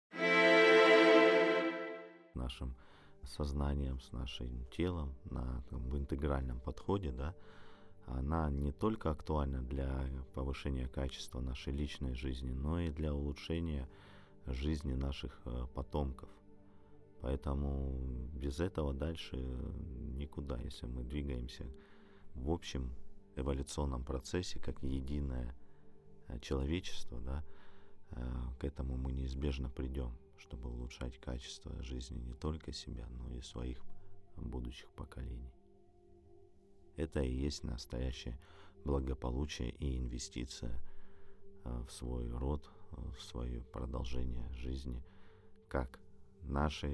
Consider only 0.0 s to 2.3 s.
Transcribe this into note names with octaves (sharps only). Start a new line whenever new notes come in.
F3 C4 E4 A4 C5 E5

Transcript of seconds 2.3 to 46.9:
нашим сознанием, с нашим телом на, там, в интегральном подходе, да, она не только актуальна для повышения качества нашей личной жизни, но и для улучшения жизни наших э, потомков. Поэтому без этого дальше никуда, если мы двигаемся в общем эволюционном процессе как единое э, человечество, да, э, к этому мы неизбежно придем, чтобы улучшать качество жизни не только себя, но и своих будущих поколений. Это и есть настоящее благополучие и инвестиция э, в свой род, в свое продолжение жизни, как нашей